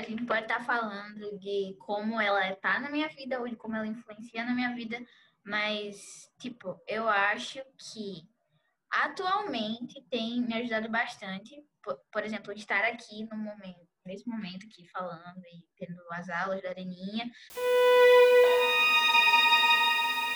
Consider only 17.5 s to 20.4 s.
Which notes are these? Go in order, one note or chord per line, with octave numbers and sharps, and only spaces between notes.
B4
A#5 D#6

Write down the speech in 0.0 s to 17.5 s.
gente pode estar tá falando de como ela está na minha vida ou de como ela influencia na minha vida, mas, tipo, eu acho que atualmente tem me ajudado bastante por, por exemplo, estar aqui no momento, nesse momento aqui falando e tendo as aulas da Areninha,